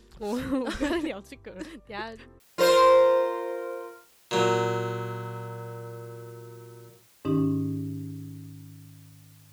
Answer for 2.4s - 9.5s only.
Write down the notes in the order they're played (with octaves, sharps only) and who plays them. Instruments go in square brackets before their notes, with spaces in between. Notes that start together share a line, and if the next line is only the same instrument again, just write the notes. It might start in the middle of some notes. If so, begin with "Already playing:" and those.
[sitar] F4 A#4 C5
[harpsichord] A#2 F#3
[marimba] G#2 D#3 C#4 D#4 G4